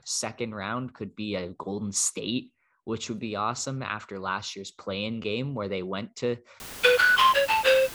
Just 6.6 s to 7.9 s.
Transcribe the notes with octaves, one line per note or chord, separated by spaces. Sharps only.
B4
F#6
C6
C#5
A5
C5